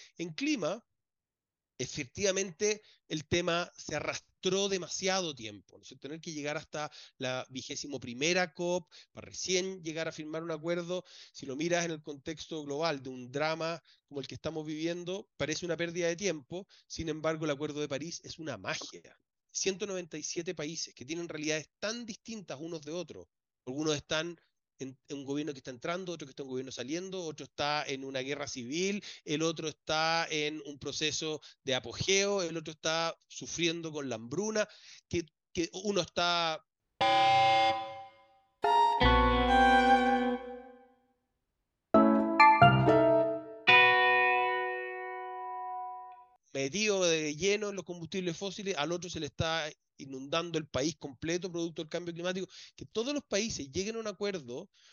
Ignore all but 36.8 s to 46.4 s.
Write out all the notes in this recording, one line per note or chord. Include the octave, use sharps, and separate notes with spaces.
C#5 G5
G#4 F5 A5 A#5
A#1 B3 C4 F#4 A5 B6
G5
A3 C#4 E4 E5
E4
A5 D6 C7
C2 F5 F6
D#4 A4 E5
F#4 B4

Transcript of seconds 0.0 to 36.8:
En clima, efectivamente el tema se arrastró demasiado tiempo, ¿no? tener que llegar hasta la vigésimo primera COP para recién llegar a firmar un acuerdo, si lo miras en el contexto global de un drama como el que estamos viviendo, parece una pérdida de tiempo, sin embargo el Acuerdo de París es una magia. 197 países que tienen realidades tan distintas unos de otros. Algunos están un gobierno que está entrando, otro que está en un gobierno saliendo, otro está en una guerra civil, el otro está en un proceso de apogeo, el otro está sufriendo con la hambruna, que, uno está